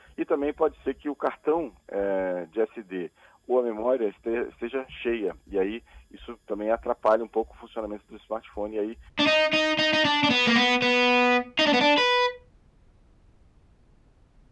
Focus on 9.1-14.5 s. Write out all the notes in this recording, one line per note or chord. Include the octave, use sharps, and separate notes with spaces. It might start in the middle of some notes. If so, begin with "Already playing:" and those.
D4
D#4
D#4
D#4
D#4
D4
D4
B3
A#3
B3
B3
D#4
D4
B3
D4
B4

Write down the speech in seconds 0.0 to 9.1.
E também pode ser que o cartão é, de SD ou a memória esteja cheia, e aí isso também atrapalha um pouco o funcionamento do smartphone, e aí